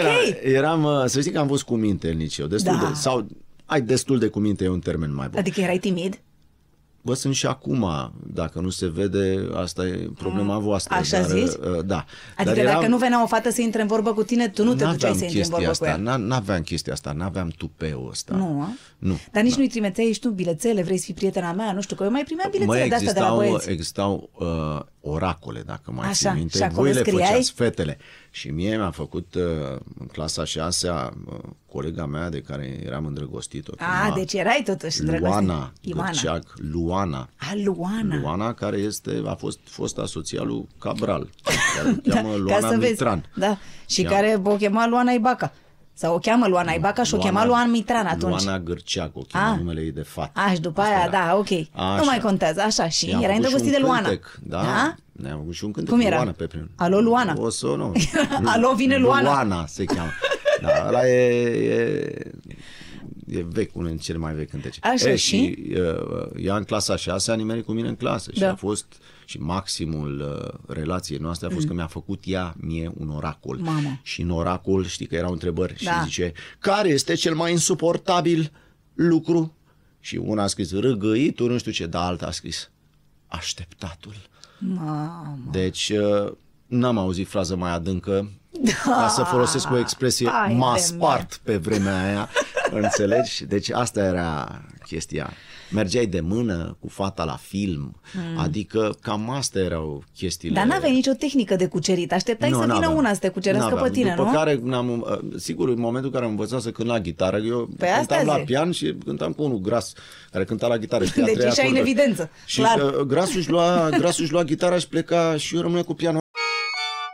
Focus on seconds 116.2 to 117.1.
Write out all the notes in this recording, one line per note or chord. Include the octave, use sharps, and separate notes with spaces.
G#4 A#4 D#6 C#7
A4 F#5 D6